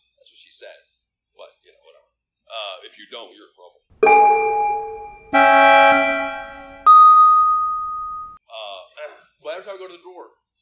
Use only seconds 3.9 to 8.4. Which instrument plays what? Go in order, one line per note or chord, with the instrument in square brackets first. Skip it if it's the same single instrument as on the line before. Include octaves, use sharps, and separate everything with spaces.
[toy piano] A4 G#5
[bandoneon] C#4 E5 G5
[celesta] D#6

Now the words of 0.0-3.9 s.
That's what she says. But you know whatever. Uh, if you don't, you're in trouble.